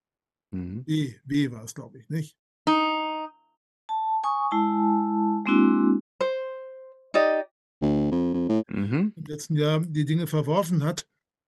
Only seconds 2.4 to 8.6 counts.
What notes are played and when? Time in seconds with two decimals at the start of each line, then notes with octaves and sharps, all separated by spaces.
2.67 D#4
3.89 A5
4.24 G#5 C#6 D#6
4.51 G#3 E4 G#5 A5
5.46 G#3 A#3 C4 D4 E4 F#4
6.21 C5
7.14 D#4 G4 D5 D#5
7.81 D2
8.11 F2
8.34 F2
8.49 A2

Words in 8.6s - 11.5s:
Mhm. Im letzten Jahr die Dinge verworfen hat.